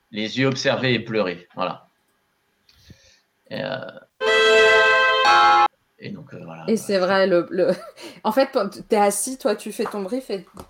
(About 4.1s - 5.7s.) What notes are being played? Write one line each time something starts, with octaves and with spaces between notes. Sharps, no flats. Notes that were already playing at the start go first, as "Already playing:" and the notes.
A4 C5 E5
F4 G#5 C#6 E6